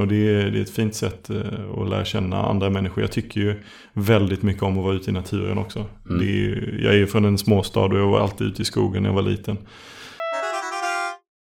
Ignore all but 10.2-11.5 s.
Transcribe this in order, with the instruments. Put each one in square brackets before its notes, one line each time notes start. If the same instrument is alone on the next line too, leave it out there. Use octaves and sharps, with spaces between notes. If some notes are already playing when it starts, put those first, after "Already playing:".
Already playing: [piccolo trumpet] E5
[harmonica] C#4 D#4
F#4 G#4
F4 G4
E4 F#4
F4 G4
[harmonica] F4 G4 [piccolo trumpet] F5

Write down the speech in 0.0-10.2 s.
Och det är, det är ett fint sätt eh, att lära känna andra människor. Jag tycker ju väldigt mycket om att vara ute i naturen också. Mm. Är, jag är från en småstad och jag var alltid ute i skogen när jag var liten.